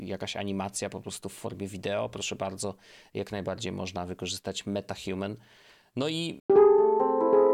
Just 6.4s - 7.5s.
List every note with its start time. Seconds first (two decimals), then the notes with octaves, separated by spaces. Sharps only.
6.50 G4
6.56 G#4 A4
6.78 A3
7.00 C4
7.20 E4
7.33 G#4